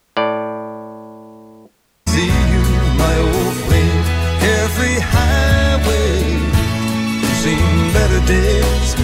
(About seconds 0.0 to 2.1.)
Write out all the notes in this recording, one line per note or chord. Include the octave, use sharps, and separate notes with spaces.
A2 D5